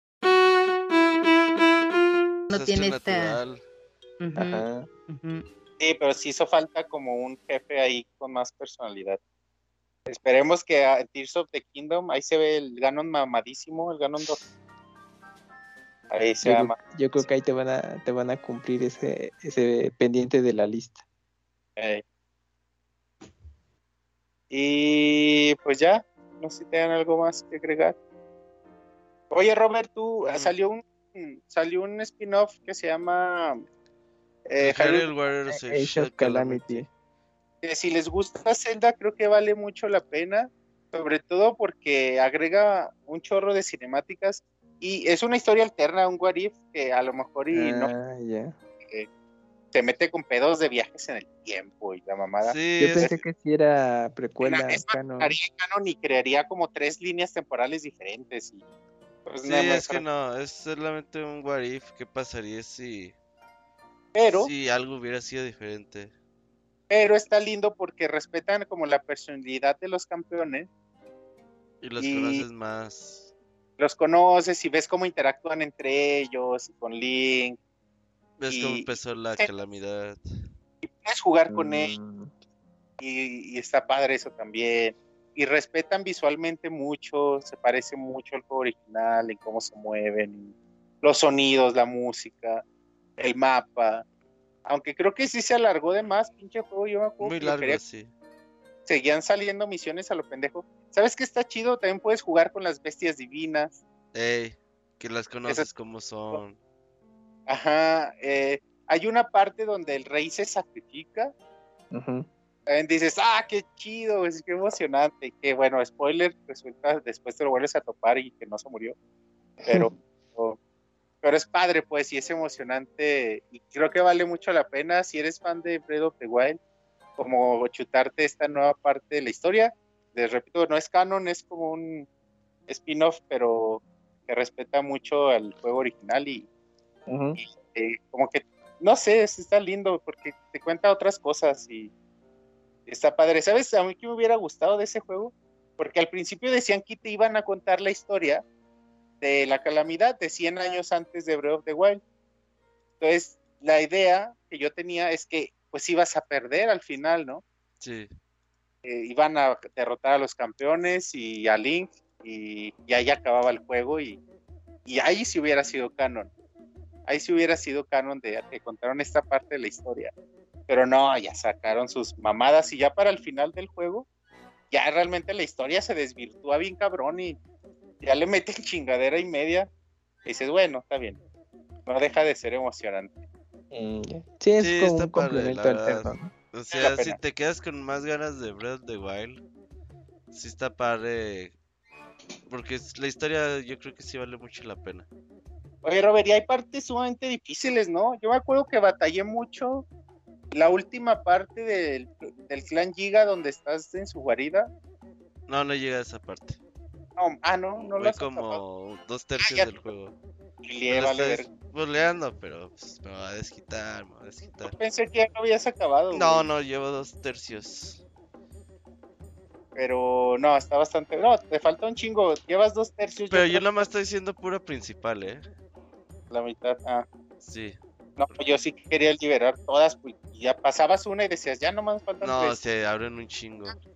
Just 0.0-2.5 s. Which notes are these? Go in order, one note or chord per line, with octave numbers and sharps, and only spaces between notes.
F#4
E4
E4
E4
F4